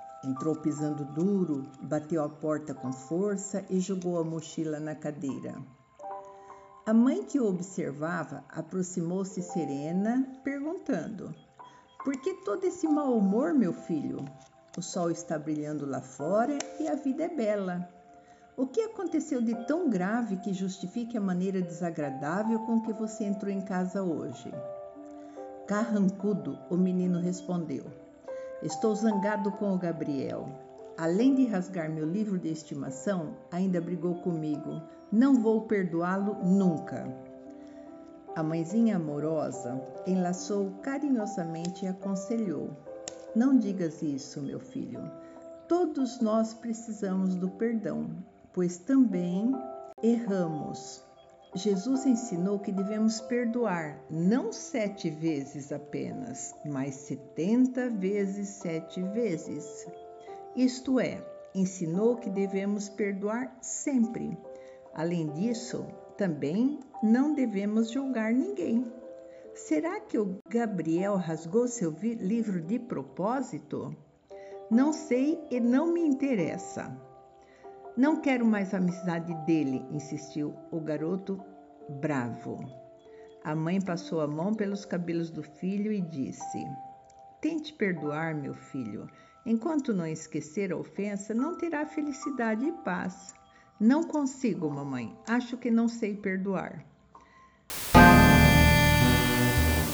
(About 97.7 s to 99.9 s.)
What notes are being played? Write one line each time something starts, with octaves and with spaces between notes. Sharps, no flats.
D#1 D2 F3 G#3 B3 D4 C5
B2
D#2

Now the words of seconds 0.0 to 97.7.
Entrou pisando duro, bateu a porta com força e jogou a mochila na cadeira. A mãe que o observava aproximou-se serena, perguntando: Por que todo esse mau humor, meu filho? O sol está brilhando lá fora e a vida é bela. O que aconteceu de tão grave que justifique a maneira desagradável com que você entrou em casa hoje? Carrancudo, o menino respondeu: Estou zangado com o Gabriel. Além de rasgar meu livro de estimação, ainda brigou comigo. Não vou perdoá-lo nunca. A mãezinha amorosa enlaçou carinhosamente e aconselhou: Não digas isso, meu filho. Todos nós precisamos do perdão, pois também erramos. Jesus ensinou que devemos perdoar não sete vezes apenas, mas setenta vezes sete vezes. Isto é, ensinou que devemos perdoar sempre. Além disso, também não devemos julgar ninguém. Será que o Gabriel rasgou seu livro de propósito? Não sei e não me interessa. Não quero mais a amizade dele, insistiu o garoto bravo. A mãe passou a mão pelos cabelos do filho e disse: Tente perdoar, meu filho. Enquanto não esquecer a ofensa, não terá felicidade e paz. Não consigo, mamãe. Acho que não sei perdoar.